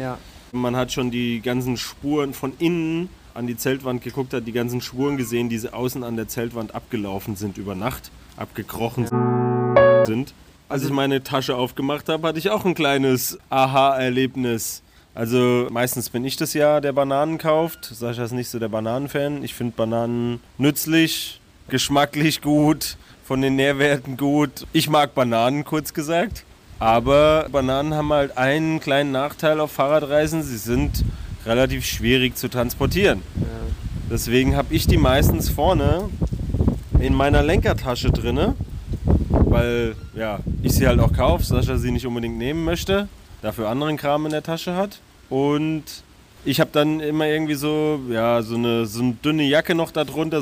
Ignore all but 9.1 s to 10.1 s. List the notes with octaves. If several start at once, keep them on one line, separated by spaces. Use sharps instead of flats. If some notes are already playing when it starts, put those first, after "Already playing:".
Already playing: B2 A3
C#5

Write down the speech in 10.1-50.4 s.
sind. Als Also- ich meine Tasche aufgemacht habe, hatte ich auch ein kleines Aha-Erlebnis. Also meistens bin ich das ja, der Bananen kauft. Sascha ist nicht so der Bananenfan. Ich finde Bananen nützlich, geschmacklich gut, von den Nährwerten gut. Ich mag Bananen, kurz gesagt. Aber Bananen haben halt einen kleinen Nachteil auf Fahrradreisen. Sie sind relativ schwierig zu transportieren. Deswegen habe ich die meistens vorne in meiner Lenkertasche drinne, weil ja, ich sie halt auch kaufe, Sascha sie nicht unbedingt nehmen möchte, dafür anderen Kram in der Tasche hat. Und ich habe dann immer irgendwie so, ja, so eine, so eine dünne Jacke noch darunter,